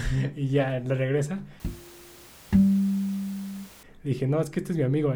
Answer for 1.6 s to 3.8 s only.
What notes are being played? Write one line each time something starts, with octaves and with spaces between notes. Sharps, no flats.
F4
G3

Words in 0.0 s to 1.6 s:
y ya le regresa.